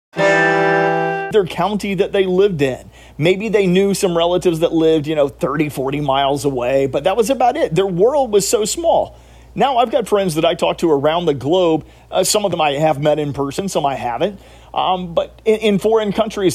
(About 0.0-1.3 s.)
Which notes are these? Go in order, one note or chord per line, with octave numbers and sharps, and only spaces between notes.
E3 F3 G3 D#4 G4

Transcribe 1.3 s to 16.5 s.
their county that they lived in. Maybe they knew some relatives that lived, you know, 30, 40 miles away, but that was about it. Their world was so small. Now I've got friends that I talk to around the globe. Uh, some of them I have met in person, some I haven't. Um, but in, in foreign countries,